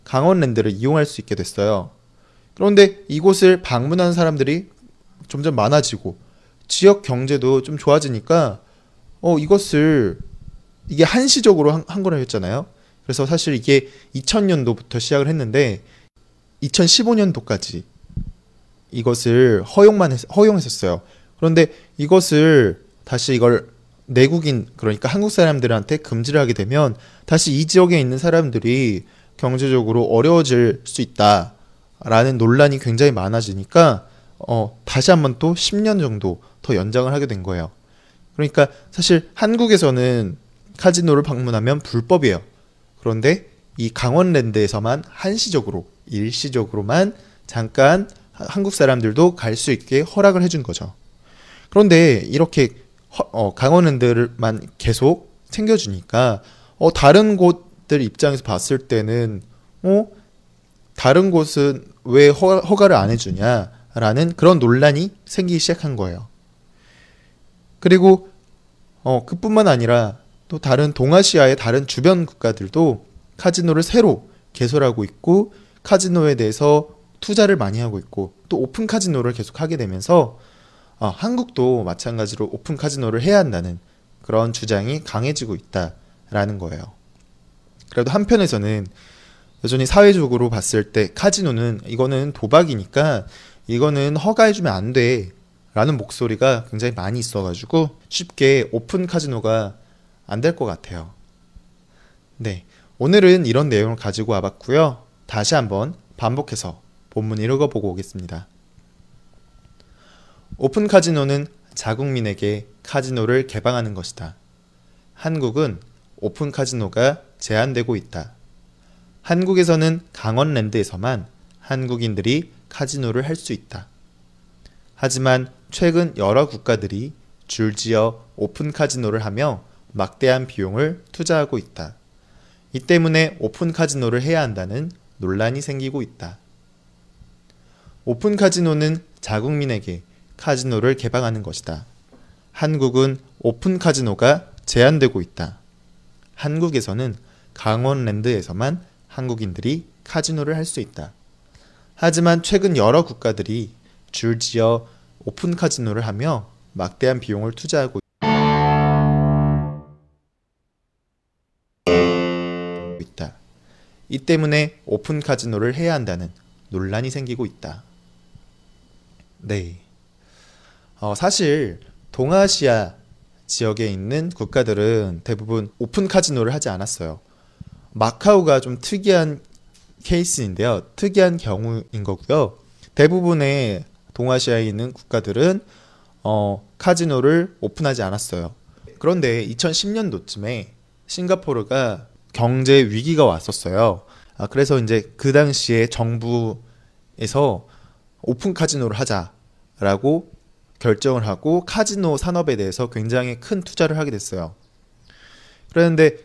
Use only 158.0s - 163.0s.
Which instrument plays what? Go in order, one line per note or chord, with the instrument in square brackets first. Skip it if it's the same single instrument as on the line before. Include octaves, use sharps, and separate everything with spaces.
[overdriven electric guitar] D2 A4
[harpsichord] F2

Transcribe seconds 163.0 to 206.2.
있다. 이 때문에 오픈 카지노를 해야 한다는 논란이 생기고 있다. 네. 어, 사실 동아시아 지역에 있는 국가들은 대부분 오픈 카지노를 하지 않았어요. 마카오가 좀 특이한 케이스인데요. 특이한 경우인 거고요. 대부분의 동아시아에 있는 국가들은 어, 카지노를 오픈하지 않았어요. 그런데 2010년도쯤에 싱가포르가 경제 위기가 왔었어요. 아, 그래서 이제 그 당시에 정부에서 오픈 카지노를 하자라고 결정을 하고 카지노 산업에 대해서 굉장히 큰 투자를 하게 됐어요. 그런데